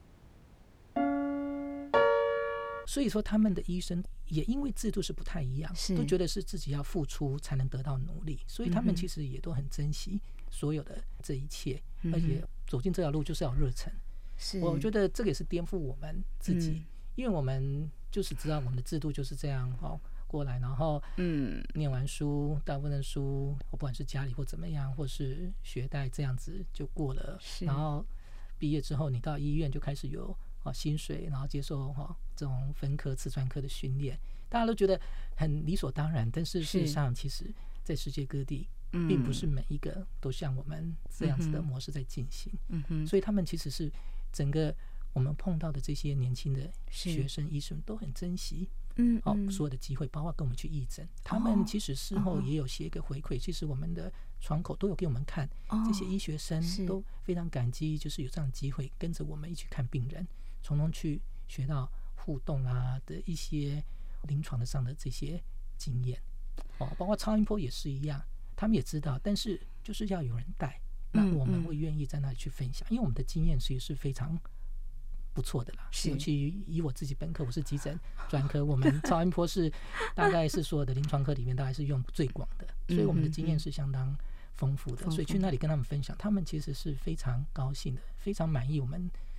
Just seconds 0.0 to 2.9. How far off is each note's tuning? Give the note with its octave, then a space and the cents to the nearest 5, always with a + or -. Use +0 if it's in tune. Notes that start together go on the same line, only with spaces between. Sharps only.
C#4 +40 F5 +0
A#4 -5 C#5 +40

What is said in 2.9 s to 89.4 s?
所以说，他们的医生也因为制度是不太一样，都觉得是自己要付出才能得到努力，所以他们其实也都很珍惜所有的这一切，而且走进这条路就是要热忱。是，我觉得这个也是颠覆我们自己，因为我们就是知道我们的制度就是这样哦过来，然后嗯，念完书，大部分的书，不管是家里或怎么样，或是学贷这样子就过了，然后。毕业之后，你到医院就开始有啊薪水，然后接受哈这种分科、次专科的训练，大家都觉得很理所当然。但是事实上，其实在世界各地，并不是每一个都像我们这样子的模式在进行。嗯哼，所以他们其实是整个我们碰到的这些年轻的学生、医生都很珍惜。嗯，哦，所有的机会，包括跟我们去义诊，他们其实事后也有写一个回馈。其实我们的窗口都有给我们看，这些医学生都非常感激，就是有这样的机会跟着我们一起看病人，从中去学到互动啊的一些临床的上的这些经验。哦，包括超音波也是一样，他们也知道，但是就是要有人带，那我们会愿意在那里去分享，因为我们的经验其实是非常。不错的啦，尤其以我自己本科，我是急诊专科，我们 超音波是大概是所有的临床科里面大概是用最广的，所以我们的经验是相当丰富的。所以去那里跟他们分享，他们其实是非常高兴的，非常满意我们